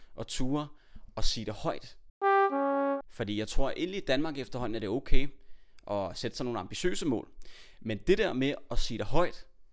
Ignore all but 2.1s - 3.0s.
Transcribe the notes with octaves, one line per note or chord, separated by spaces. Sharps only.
G4
C#4